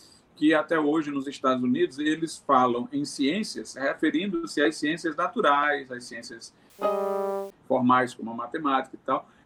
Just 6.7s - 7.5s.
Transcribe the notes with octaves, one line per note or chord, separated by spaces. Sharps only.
G3 G#3 G#4 D#5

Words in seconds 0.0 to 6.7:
que até hoje nos Estados Unidos eles falam em ciências referindo-se às ciências naturais, às ciências